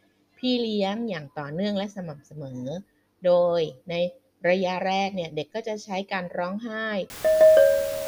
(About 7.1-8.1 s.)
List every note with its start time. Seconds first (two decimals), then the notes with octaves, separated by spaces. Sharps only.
7.25 D#5
7.41 D#5
7.57 C#5